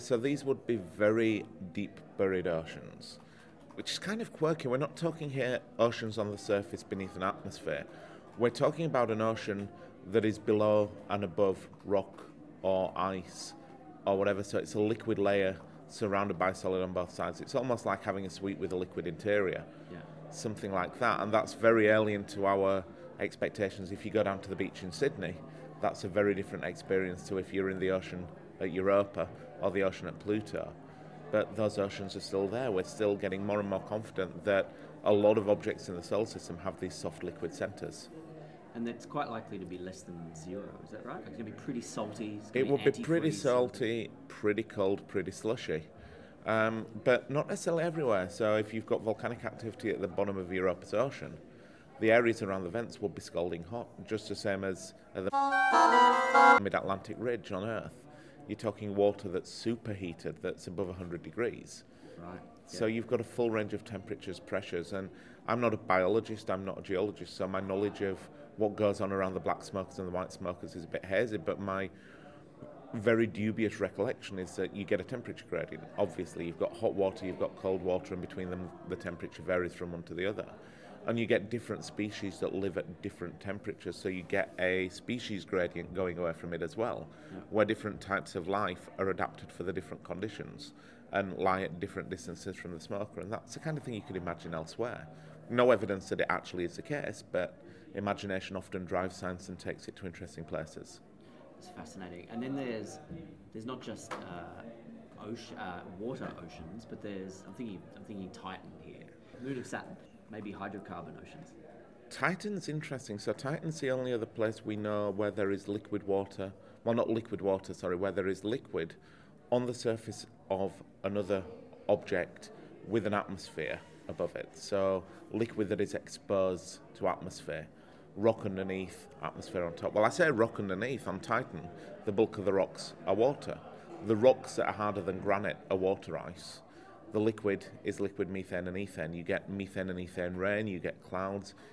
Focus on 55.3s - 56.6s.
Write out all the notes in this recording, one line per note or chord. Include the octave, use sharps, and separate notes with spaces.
C#4
G5
A#3 C4 E4 F4
B3 B5
C5
B3 C#4 C5 F5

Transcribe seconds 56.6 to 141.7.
mid-Atlantic ridge on Earth. You're talking water that's superheated, that's above 100 degrees. Right. So you've got a full range of temperatures, pressures, and I'm not a biologist, I'm not a geologist, so my knowledge of what goes on around the black smokers and the white smokers is a bit hazy, but my very dubious recollection is that you get a temperature gradient. Obviously, you've got hot water, you've got cold water, and between them, the temperature varies from one to the other. And you get different species that live at different temperatures, so you get a species gradient going away from it as well, yeah. where different types of life are adapted for the different conditions and lie at different distances from the smoker. And that's the kind of thing you could imagine elsewhere. No evidence that it actually is the case, but imagination often drives science and takes it to interesting places. It's fascinating. And then there's there's not just uh, ocean, uh, water oceans, but there's I'm thinking I'm thinking Titan here, moon of Saturn, maybe hydrocarbon oceans. Titan's interesting. So Titan's the only other place we know where there is liquid water. Well, not liquid water, sorry, where there is liquid on the surface of another object with an atmosphere above it. So liquid that is exposed to atmosphere rock underneath, atmosphere on top. Well, I say rock underneath on Titan, the bulk of the rocks are water. The rocks that are harder than granite are water ice. The liquid is liquid methane and ethane. You get methane and ethane rain, you get clouds,